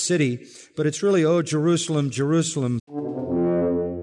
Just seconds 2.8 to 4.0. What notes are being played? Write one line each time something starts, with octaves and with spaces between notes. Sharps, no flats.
D3
B2
C3
F2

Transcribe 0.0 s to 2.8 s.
city, but it's really, oh, Jerusalem, Jerusalem,